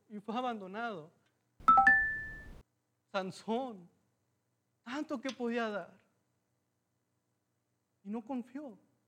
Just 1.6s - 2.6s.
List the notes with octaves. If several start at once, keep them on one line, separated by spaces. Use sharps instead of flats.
E6
G5
A6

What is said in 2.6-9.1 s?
Sansón, tanto que podía dar. Y no confió,